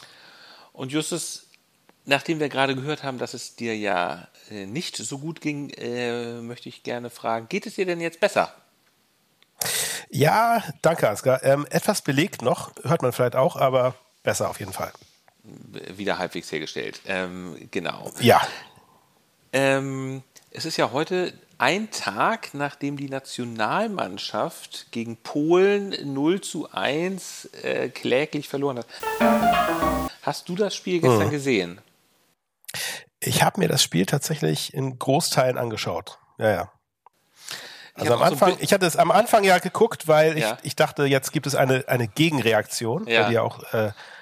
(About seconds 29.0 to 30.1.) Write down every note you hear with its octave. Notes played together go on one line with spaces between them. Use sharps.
A4 A5
A3 A#3 D5 G#5
A#1 F5 F6
D#5 F5 C6 C#6 D#6 G#6
E3
C2 D#3 C#6 A#6